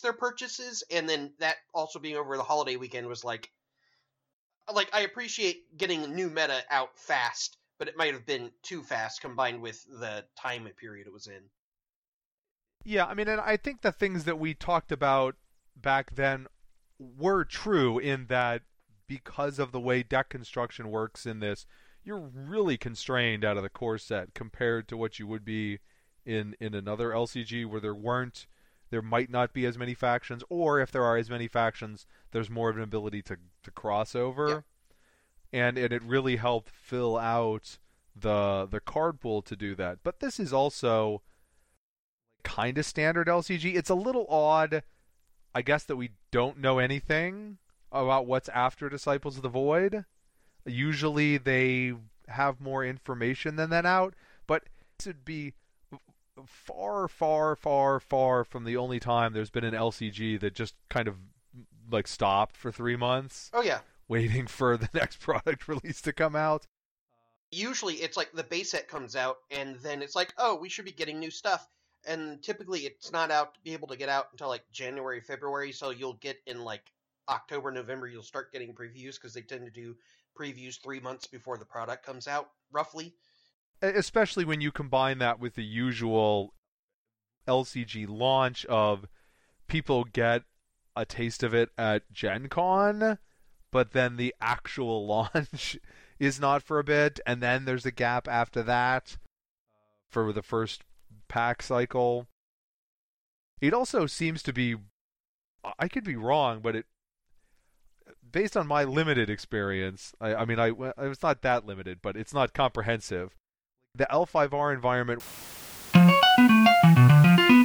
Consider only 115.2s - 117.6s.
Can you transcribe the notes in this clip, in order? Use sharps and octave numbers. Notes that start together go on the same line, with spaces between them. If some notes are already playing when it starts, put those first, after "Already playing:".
F3
C#5
F#5
B3
A3
F5
E3
B2
D3
F3
F4
B3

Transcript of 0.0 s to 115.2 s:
their purchases, and then that also being over the holiday weekend was like, like I appreciate getting new meta out fast, but it might have been too fast combined with the time period it was in. Yeah, I mean, and I think the things that we talked about back then were true in that because of the way deck construction works in this, you're really constrained out of the core set compared to what you would be in in another LCG where there weren't there might not be as many factions or if there are as many factions there's more of an ability to to cross over Yep. and and it really helped fill out the the card pool to do that but this is also kind of standard LCG it's a little odd I guess that we don't know anything about what's after Disciples of the Void. Usually they have more information than that out but this would be far, far, far, far from the only time there's been an LCG that just kind of like stopped for three months, Oh yeah, waiting for the next product release to come out. usually it's like the base set comes out and then it's like oh we should be getting new stuff and typically it's not out to be able to get out until like january february so you'll get in like october november you'll start getting previews because they tend to do previews three months before the product comes out roughly. Especially when you combine that with the usual LCG launch of people get a taste of it at Gen Con, but then the actual launch is not for a bit, and then there's a gap after that uh, for the first pack cycle. It also seems to be I could be wrong, but it based on my limited experience, I, I mean, I it's not that limited, but it's not comprehensive. The L5R environment,